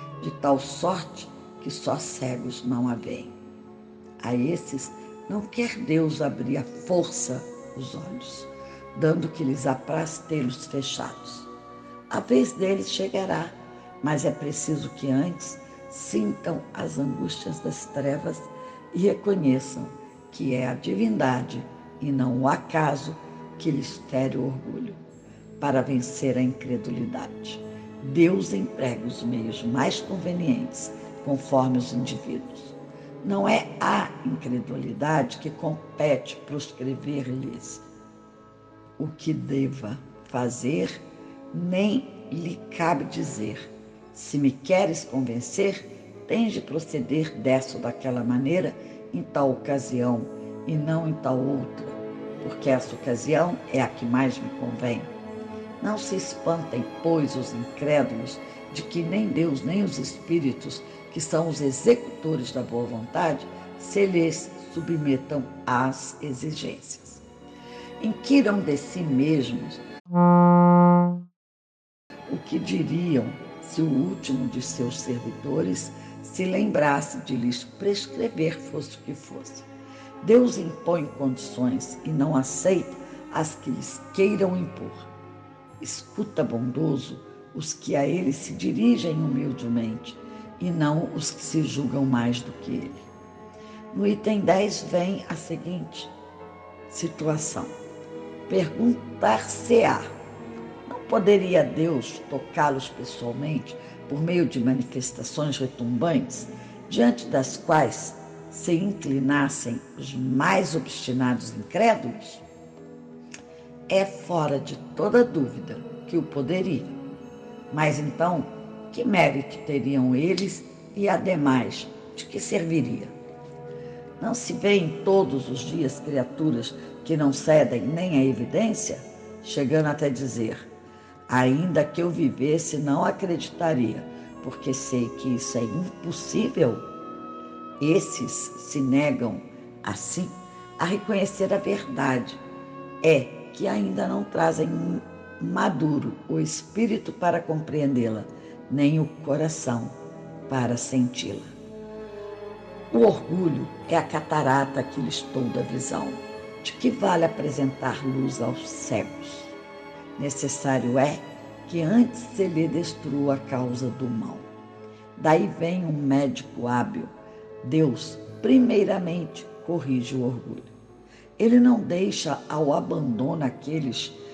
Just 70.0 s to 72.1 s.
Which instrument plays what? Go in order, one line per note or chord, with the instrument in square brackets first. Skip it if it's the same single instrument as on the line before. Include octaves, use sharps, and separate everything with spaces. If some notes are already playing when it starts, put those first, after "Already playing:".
[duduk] F3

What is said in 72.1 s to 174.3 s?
o que diriam se o último de seus servidores se lembrasse de lhes prescrever fosse o que fosse. Deus impõe condições e não aceita as que lhes queiram impor. Escuta bondoso os que a ele se dirigem humildemente e não os que se julgam mais do que ele. No item 10 vem a seguinte situação: perguntar-se-á. Não poderia Deus tocá-los pessoalmente por meio de manifestações retumbantes, diante das quais se inclinassem os mais obstinados incrédulos? É fora de toda dúvida que o poderia. Mas então, que mérito teriam eles e, ademais, de que serviria? Não se vêem todos os dias criaturas que não cedem nem à evidência, chegando até dizer: ainda que eu vivesse, não acreditaria, porque sei que isso é impossível. Esses se negam, assim, a reconhecer a verdade. É que ainda não trazem maduro o espírito para compreendê-la, nem o coração para senti-la. O orgulho é a catarata que lhes toda a visão. De que vale apresentar luz aos cegos? Necessário é que antes se lhe destrua a causa do mal. Daí vem um médico hábil. Deus, primeiramente, corrige o orgulho. Ele não deixa ao abandono aqueles